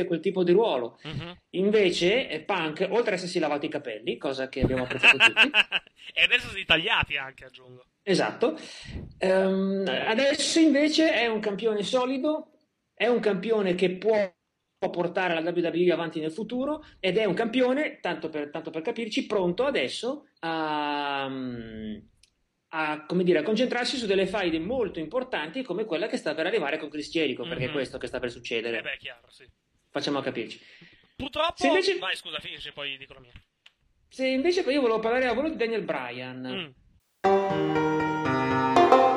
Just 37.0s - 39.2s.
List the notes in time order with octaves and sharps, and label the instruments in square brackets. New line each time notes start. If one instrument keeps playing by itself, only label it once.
[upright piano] G3 [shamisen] G4
[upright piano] D#3
A#4
A#4
C3
C3
[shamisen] F4 [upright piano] G4
[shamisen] C4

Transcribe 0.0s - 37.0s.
quel tipo di ruolo. Mhm. Invece eh, Punk, oltre ad essersi lavato i capelli, cosa che abbiamo apprezzato tutti, e adesso si tagliati anche, aggiungo. esatto, ehm, adesso invece è un campione solido, è un campione che può portare la WWE avanti nel futuro ed è un campione, tanto per, tanto per capirci, pronto adesso a, a, come dire, a concentrarsi su delle faide molto importanti come quella che sta per arrivare con Chris Jericho, perché è Mhm. questo che sta per succedere. Eh beh, è chiaro, sì. Facciamo capirci. Purtroppo... Se invece- Vai, scusa, finisci, poi dico la mia. Se invece io volevo parlare a volo di Daniel Bryan, Mm.